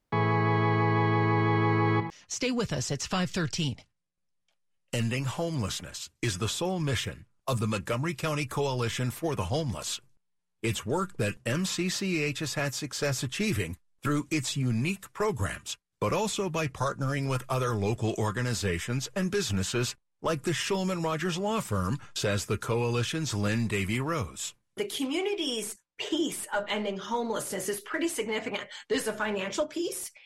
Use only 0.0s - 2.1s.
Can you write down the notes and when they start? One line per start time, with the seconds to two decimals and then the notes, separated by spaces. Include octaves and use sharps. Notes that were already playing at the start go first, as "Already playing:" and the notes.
0.12 A2 E3 G#4 G#5 B5 C#6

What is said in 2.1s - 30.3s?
Stay with us. It's 513. Ending homelessness is the sole mission of the Montgomery County Coalition for the Homeless. It's work that MCCH has had success achieving through its unique programs, but also by partnering with other local organizations and businesses like the Shulman Rogers Law Firm, says the coalition's Lynn Davy Rose. The communities piece of ending homelessness is pretty significant. There's a financial piece,